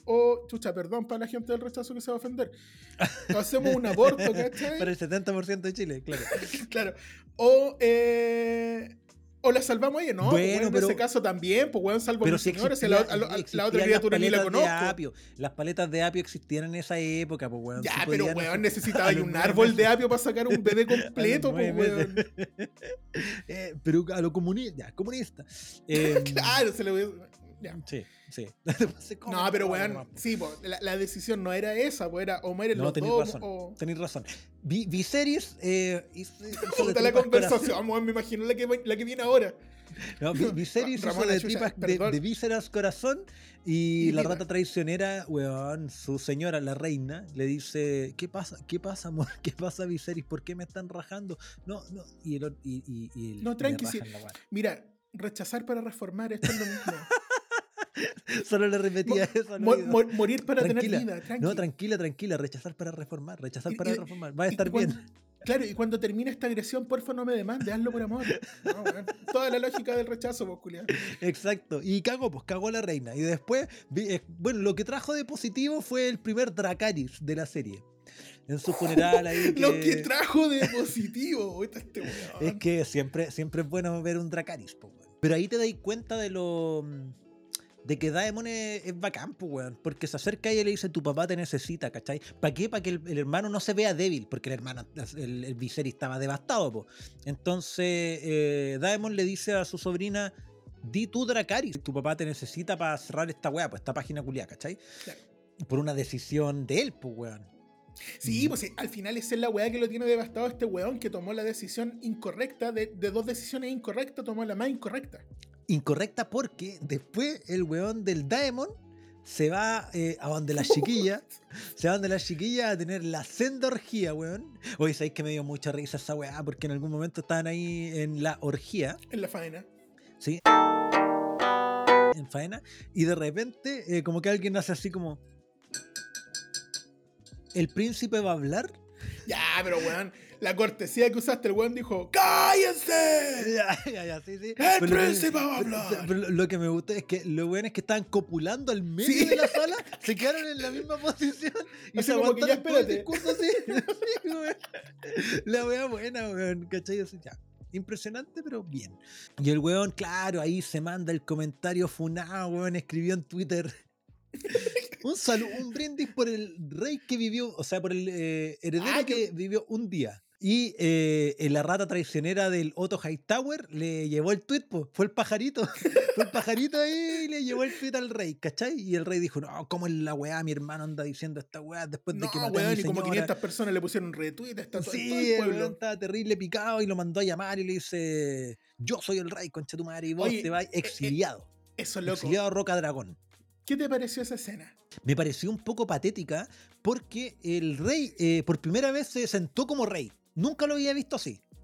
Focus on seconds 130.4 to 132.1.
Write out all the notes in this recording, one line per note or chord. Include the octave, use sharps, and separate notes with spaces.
D#3 G3 A#3 A4
D#3 G3 A#3
B2 G3 B3
B2 G3 B3 B4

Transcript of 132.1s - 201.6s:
En faena, y de repente eh, como que alguien hace así como... ¿El príncipe va a hablar? Ya, pero weón, la cortesía que usaste, el weón dijo, ¡Cállense! Ya, ya, ya, sí, sí. ¡El príncipe va a hablar! lo- lo que me gustó es que los weones que estaban copulando al medio Sí. de la sala se quedaron en la misma posición y Así se aguantaron todo el discurso así. Sí, la wea buena, weón, ¿cachai? Así, ya. Impresionante, pero bien. Y el weón, claro, ahí se manda el comentario funado, weón, escribió en Twitter. Un saludo, un brindis por el rey que vivió, o sea, por el eh, heredero Ah, que vivió un día. Y eh, en la rata traicionera del Otto Hightower le llevó el tweet, po. fue el pajarito. fue el pajarito ahí y le llevó el tweet al rey, ¿cachai? Y el rey dijo, no, ¿cómo es la weá? Mi hermano anda diciendo esta weá después de que mató a mi weón, y como señora". 500 personas le pusieron retweet, está todo, Sí, todo el el weón pueblo. estaba terrible picado y lo mandó a llamar y le dice, yo soy el rey, concha tu madre, y vos Oye, te vas eh, exiliado. Eso, loco. Exiliado a Roca Dragón. ¿Qué te pareció esa escena? Me pareció un poco patética porque el rey eh, por primera vez se sentó como rey. Nunca lo había visto así.